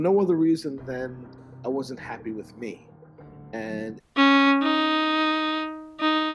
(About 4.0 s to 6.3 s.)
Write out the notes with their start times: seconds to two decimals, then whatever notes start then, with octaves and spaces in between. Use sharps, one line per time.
4.16 C#4
4.62 D#4
6.00 D#4